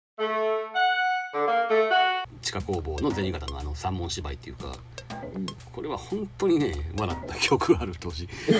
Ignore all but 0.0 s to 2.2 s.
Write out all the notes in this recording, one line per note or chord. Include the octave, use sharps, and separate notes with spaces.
A3
F#5
D3
A#3
A3
F#4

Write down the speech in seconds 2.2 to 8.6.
地下工房の銭形のあの三文芝居っていうかこれは本当にね笑った記憶がある当時。